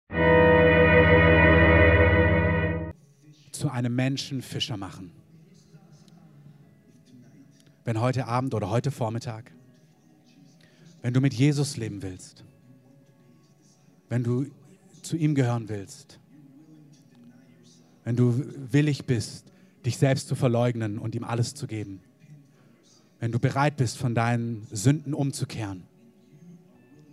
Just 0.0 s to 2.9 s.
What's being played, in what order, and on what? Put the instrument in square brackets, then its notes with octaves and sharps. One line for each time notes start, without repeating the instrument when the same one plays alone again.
[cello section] E2 G2 D#4 B4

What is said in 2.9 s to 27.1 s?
zu einem Menschenfischer machen. Wenn heute Abend oder heute Vormittag, wenn du mit Jesus leben willst, wenn du zu ihm gehören willst, wenn du willig bist, dich selbst zu verleugnen und ihm alles zu geben, wenn du bereit bist, von deinen Sünden umzukehren